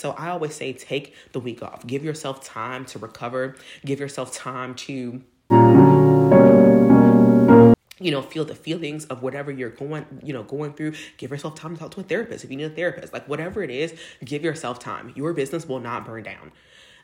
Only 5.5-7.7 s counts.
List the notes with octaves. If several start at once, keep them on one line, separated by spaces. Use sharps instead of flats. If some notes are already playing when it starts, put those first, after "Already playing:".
Already playing: A#2 G3 C#4 A#5
D3 F#3 C#4
B2 G3 A#3 C#4 C#5
B2 G3 A#3 C#4
A#2 A#3 C#4 A#4